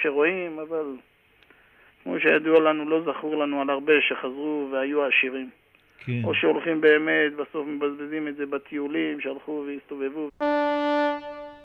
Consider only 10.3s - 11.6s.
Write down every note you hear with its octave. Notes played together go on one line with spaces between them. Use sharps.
D4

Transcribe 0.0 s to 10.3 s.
שרואים, אבל כמו שידוע לנו, לא זכור לנו על הרבה שחזרו והיו עשירים. כן. או שהולכים באמת, בסוף מבזבזים את זה בטיולים, שהלכו והסתובבו